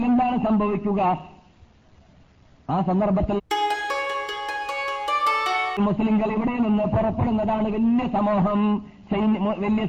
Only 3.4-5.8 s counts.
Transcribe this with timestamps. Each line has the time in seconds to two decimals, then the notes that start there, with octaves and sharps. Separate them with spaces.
3.51 G#4
3.70 G#5
3.90 C#5
4.09 G#4
4.29 G#4
4.49 G#5
4.69 C#5
4.88 G#4
5.08 D5
5.26 A4
5.46 F#4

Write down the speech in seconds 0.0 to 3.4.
എന്താണ് സംഭവിക്കുക? ആ സന്ദർഭത്തിൽ